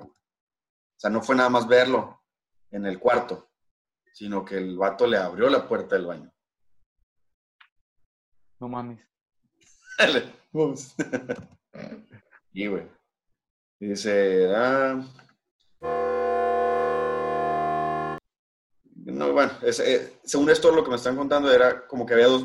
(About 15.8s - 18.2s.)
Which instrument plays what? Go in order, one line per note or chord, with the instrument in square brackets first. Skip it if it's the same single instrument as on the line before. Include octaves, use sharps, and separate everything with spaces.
[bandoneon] D#2 D#3 F4 [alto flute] B4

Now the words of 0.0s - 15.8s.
O sea, no fue nada más verlo en el cuarto, sino que el vato le abrió la puerta del baño. No mames. y güey. Dice, ah,